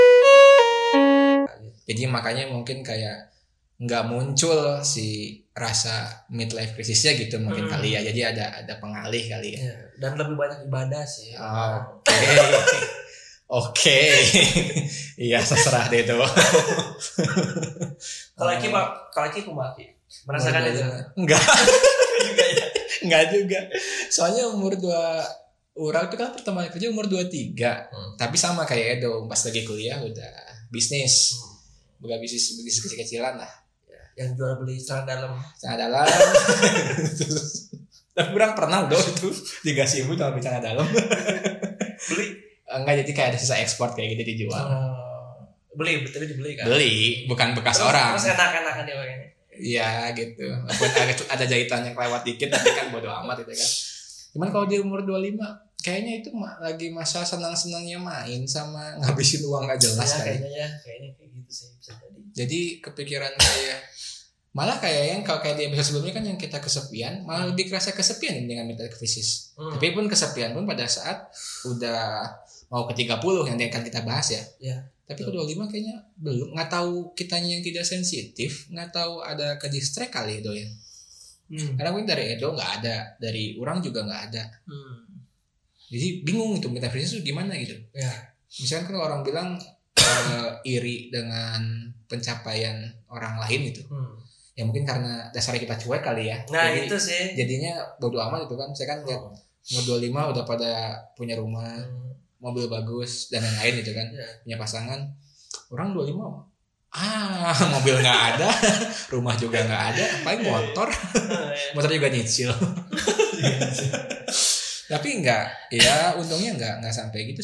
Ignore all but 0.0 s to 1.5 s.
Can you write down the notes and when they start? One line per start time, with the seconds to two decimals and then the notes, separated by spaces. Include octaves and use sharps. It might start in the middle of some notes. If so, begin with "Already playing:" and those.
Already playing: B4
0.24 C#5
0.59 A#4
0.93 C#4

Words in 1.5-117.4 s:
gitu. Jadi makanya mungkin kayak nggak muncul si rasa midlife crisisnya gitu mungkin Hmm. kali ya. Jadi ada ada pengalih kali ya. Ya, Dan lebih banyak ibadah sih. Oke. Oke. Iya terserah deh itu. Kalau Pak, kalau kumaha Merasakan itu? Enggak. juga ya. Enggak juga. Soalnya umur dua orang itu kan pertama kerja umur 23. Hmm. Tapi sama kayak Edo pas lagi kuliah udah bisnis. Bukan bisnis bisnis kecil-kecilan lah. Yang jual beli celana dalam. Celana dalam. Tapi orang pernah dong itu dikasih ibu sama celana dalam. Beli. Enggak jadi kayak ada sisa ekspor kayak gitu dijual. Oh, beli, betul dibeli kan? Beli, bukan bekas Terus- orang. Terus enak-enakan dia pakainya. Iya gitu. Walaupun ada, ada jahitan yang kelewat dikit tapi kan bodo amat itu kan. Cuman kalau di umur 25 kayaknya itu lagi masa senang-senangnya main sama ngabisin uang gak jelas Ya, kali. kayaknya ya, kayaknya kayak gitu sih bisa jadi. Jadi kepikiran kayak malah kayak yang kalau kayak di episode sebelumnya kan yang kita kesepian malah lebih kerasa kesepian dengan mental krisis. Hmm. Tapi pun kesepian pun pada saat udah mau ke 30 yang akan kita bahas ya. Ya. Tapi ke 25 kayaknya belum nggak tahu kitanya yang tidak sensitif, nggak tahu ada ke distract kali Edo ya. Hmm. Karena mungkin dari Edo nggak ada, dari orang juga nggak ada. Hmm. Jadi bingung itu metafisik itu gimana gitu. Ya. Misalkan kalau orang bilang eh, iri dengan pencapaian orang lain itu, Hmm. ya mungkin karena dasarnya kita cuek kali ya. Nah, Jadi, itu sih. jadinya bodo amat itu kan. Saya kan lihat Oh. umur 25 udah pada punya rumah, Hmm. Mobil bagus dan lain-lain gitu kan. Ya. punya pasangan orang 25 ah mobil nggak ada rumah juga nggak ada paling motor Oh, ya. motor juga nyicil tapi nggak ya untungnya nggak nggak sampai gitu